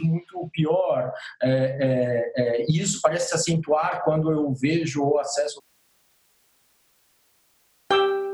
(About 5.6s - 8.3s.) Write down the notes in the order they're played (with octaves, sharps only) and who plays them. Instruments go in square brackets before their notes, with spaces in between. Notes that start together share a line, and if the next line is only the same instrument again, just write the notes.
[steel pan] G4 D6 E6 [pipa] G5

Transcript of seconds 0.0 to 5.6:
muito pior. É, é, é, e isso parece se acentuar quando eu vejo ou acesso